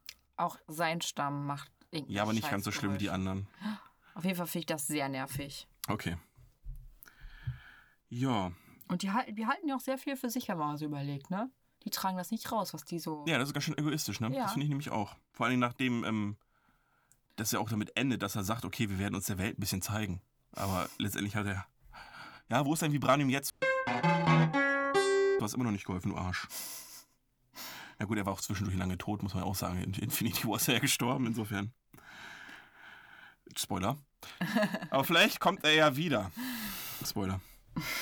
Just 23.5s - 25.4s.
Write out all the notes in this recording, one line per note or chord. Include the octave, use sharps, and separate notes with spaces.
C5
A#2
E3
D#2
C#4
G4